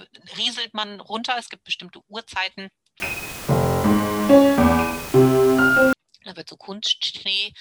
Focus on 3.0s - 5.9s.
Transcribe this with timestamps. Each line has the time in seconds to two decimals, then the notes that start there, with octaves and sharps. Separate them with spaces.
3.02 D#7
3.48 F1
3.84 G#2
4.29 C#4
4.58 E2
4.79 D#7
5.14 C3
5.58 F6
5.76 C4